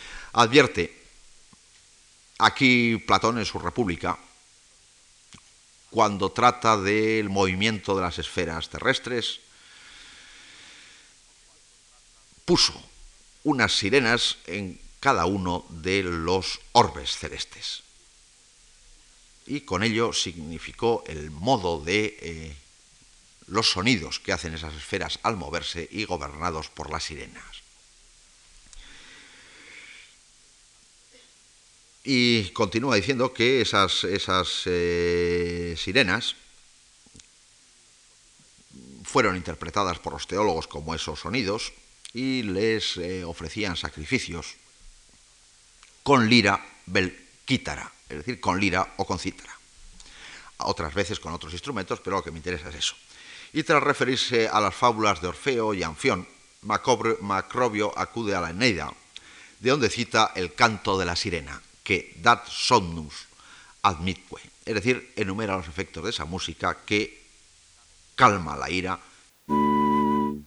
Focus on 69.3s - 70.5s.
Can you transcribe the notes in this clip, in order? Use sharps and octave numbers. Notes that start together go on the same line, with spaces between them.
D2 B5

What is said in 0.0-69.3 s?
advierte, aquí Platón en su República cuando trata del movimiento de las esferas terrestres, puso unas sirenas en cada uno de los orbes celestes. Y con ello significó el modo de eh, los sonidos que hacen esas esferas al moverse y gobernados por las sirenas. Y continúa diciendo que esas, esas eh, sirenas fueron interpretadas por los teólogos como esos sonidos y les eh, ofrecían sacrificios con lira belquítara, es decir, con lira o con cítara. Otras veces con otros instrumentos, pero lo que me interesa es eso. Y tras referirse a las fábulas de Orfeo y Anfión, Macrobio acude a la Eneida, de donde cita el canto de la sirena, que dat somnus admitque, es decir, enumera los efectos de esa música que calma la ira